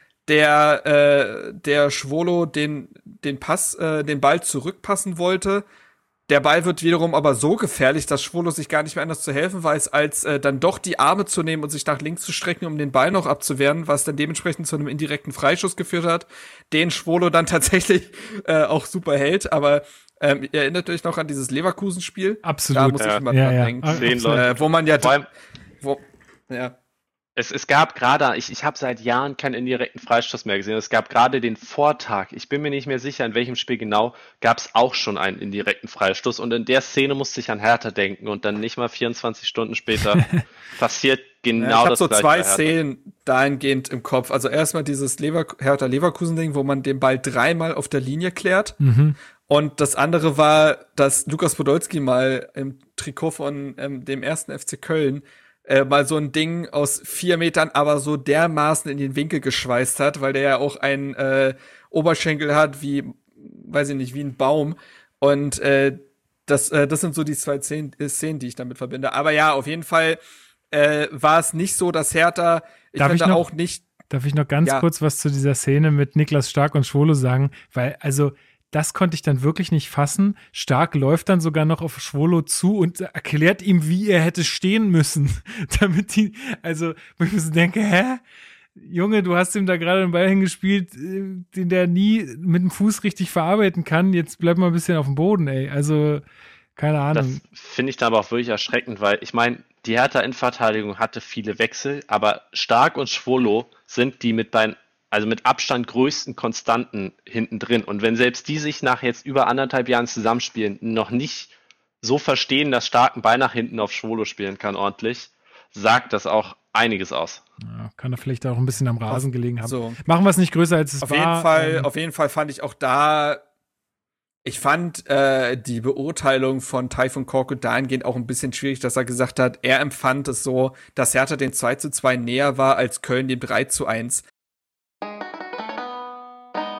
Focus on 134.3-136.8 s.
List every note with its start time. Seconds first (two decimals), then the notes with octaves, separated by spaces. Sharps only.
135.02 G#3 G#4
135.21 F#4
135.34 E4
135.40 F#4
135.53 B4
135.58 A3 A4
135.69 C#5
135.78 B3 B4
136.54 G#3 B3 D#4